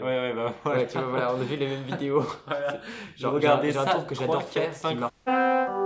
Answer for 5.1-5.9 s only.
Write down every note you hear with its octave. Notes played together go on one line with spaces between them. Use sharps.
B3 C4
G3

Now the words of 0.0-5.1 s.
ouais, ouais, bah voilà. Ouais, tu vois, voilà, on a vu les mêmes vidéos. Voilà. J'ai Genre, regardé j'ai un tour que j'adore faire, quatre, cinq qui marche.